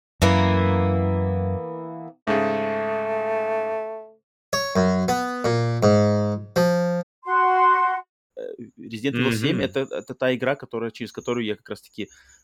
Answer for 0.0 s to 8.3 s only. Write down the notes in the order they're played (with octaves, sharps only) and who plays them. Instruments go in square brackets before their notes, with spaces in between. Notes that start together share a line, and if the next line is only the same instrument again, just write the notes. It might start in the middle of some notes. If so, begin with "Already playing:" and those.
[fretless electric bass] F#2 [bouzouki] E3 A#3 B3
[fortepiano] G#2 C#3 [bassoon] A3
[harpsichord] C#5
F#2
B3
A#2
G#2
F3
[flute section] F#4 C6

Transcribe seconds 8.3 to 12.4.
э, Resident Evil 7 Мгм. это, это та игра, которая, через которую я как раз-таки